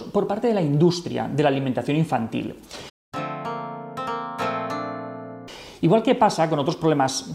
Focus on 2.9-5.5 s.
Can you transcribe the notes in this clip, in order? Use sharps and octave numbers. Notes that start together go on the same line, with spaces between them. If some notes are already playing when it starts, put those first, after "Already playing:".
D3 F3 A3 C4
A#3
C4
A#3
A#2 F3 A3 C4
D4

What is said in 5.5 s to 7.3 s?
Igual que pasa con otros problemas